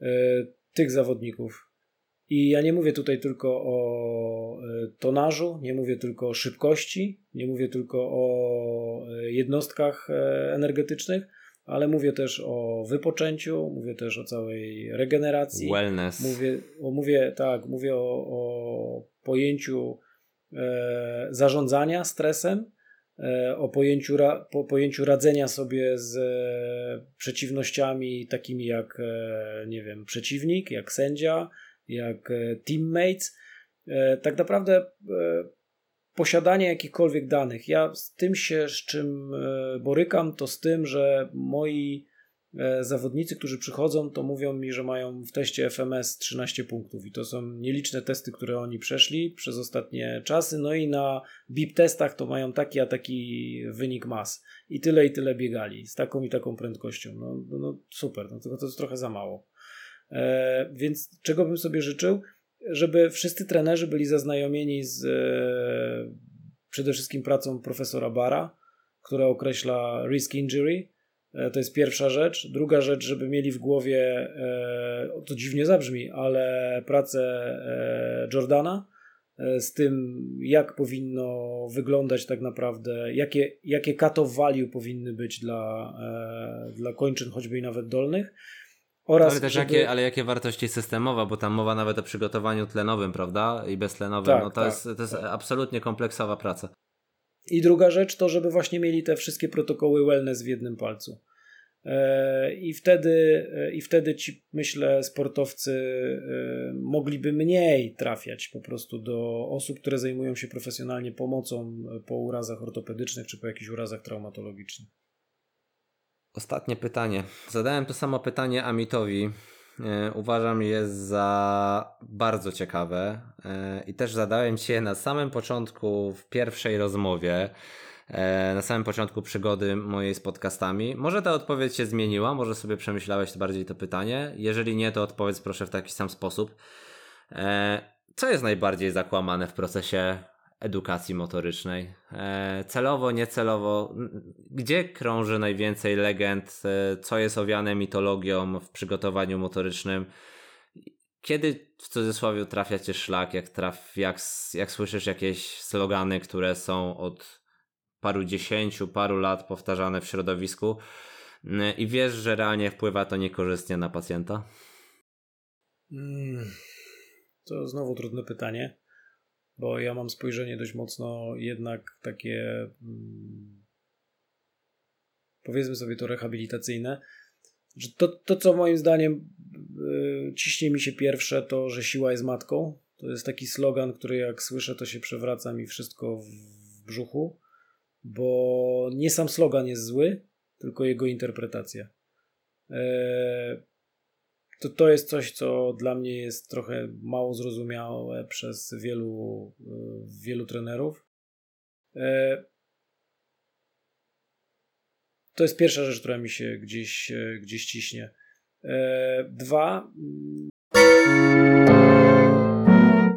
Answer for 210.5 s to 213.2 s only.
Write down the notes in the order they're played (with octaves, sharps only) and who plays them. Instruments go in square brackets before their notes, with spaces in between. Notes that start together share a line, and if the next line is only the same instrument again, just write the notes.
[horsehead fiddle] E4 [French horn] B4 [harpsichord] C#5 A#5 B5 [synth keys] F6 A6 C#7
[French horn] C#3
[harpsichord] A1 [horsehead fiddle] C5
[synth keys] F#3 A3 B3 [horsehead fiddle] A#4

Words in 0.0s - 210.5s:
tych zawodników. I ja nie mówię tutaj tylko o e, tonażu, nie mówię tylko o szybkości, nie mówię tylko o e, jednostkach e, energetycznych, ale mówię też o wypoczęciu, mówię też o całej regeneracji. Wellness. Mówię, o, mówię tak, mówię o, o pojęciu e, zarządzania stresem, o pojęciu, po pojęciu radzenia sobie z e, przeciwnościami takimi jak, e, nie wiem, przeciwnik, jak sędzia, jak teammates. Tak naprawdę posiadanie jakichkolwiek danych. Ja z tym się, z czym borykam, to z tym, że moi E, zawodnicy, którzy przychodzą, to mówią mi, że mają w teście FMS 13 punktów i to są nieliczne testy, które oni przeszli przez ostatnie czasy, no i na BIP testach to mają taki a taki wynik mas i tyle i tyle biegali z taką i taką prędkością. No, no, no super, no tylko to jest trochę za mało. E, więc czego bym sobie życzył? Żeby wszyscy trenerzy byli zaznajomieni z e, przede wszystkim pracą profesora Bara, która określa risk injury, E, to jest pierwsza rzecz. Druga rzecz, żeby mieli w głowie, e, to dziwnie zabrzmi, ale pracę e, Jordana, e, z tym, jak powinno wyglądać tak naprawdę, jakie, jakie cut of value powinny być dla, e, dla kończyn, choćby i nawet dolnych. Oraz ale też żeby... jakie, ale jakie wartości systemowe, bo tam mowa nawet o przygotowaniu tlenowym, prawda? I beztlenowym. Tak, no to, tak, jest, to jest tak. absolutnie kompleksowa praca. I druga rzecz to, żeby właśnie mieli te wszystkie protokoły wellness w jednym palcu. E, I wtedy, e, I wtedy ci, myślę, sportowcy e, mogliby mniej trafiać po prostu do osób, które zajmują się profesjonalnie pomocą po urazach ortopedycznych czy po jakichś urazach traumatologicznych. Ostatnie pytanie. Zadałem to samo pytanie Amitowi. Uważam je za bardzo ciekawe i też zadałem je na samym początku w pierwszej rozmowie. E, na samym początku przygody mojej z podcastami. Może ta odpowiedź się zmieniła, może sobie przemyślałeś bardziej to pytanie. Jeżeli nie, to odpowiedz proszę w taki sam sposób. E, co jest najbardziej zakłamane w procesie edukacji motorycznej? E, celowo, niecelowo? Gdzie krąży najwięcej legend? Co jest owiane mitologią w przygotowaniu motorycznym? Kiedy w cudzysłowie trafia cię szlak, jak, traf, jak, jak słyszysz jakieś slogany, które są od paru dziesięciu, paru lat powtarzane w środowisku mm, i wiesz, że realnie wpływa to niekorzystnie na pacjenta? Hmm, to znowu trudne pytanie, bo ja mam spojrzenie dość mocno jednak takie hmm, powiedzmy sobie to rehabilitacyjne. Że to, to, co moim zdaniem yy, ciśnie mi się pierwsze, to, że siła jest matką. To jest taki slogan, który jak słyszę, to się przewraca mi wszystko w, brzuchu bo nie sam slogan jest zły, tylko jego interpretacja. E, to, to jest coś, co dla mnie jest trochę mało zrozumiałe przez wielu, e, wielu trenerów. E, to jest pierwsza rzecz, która mi się gdzieś, gdzieś ciśnie. Dwa,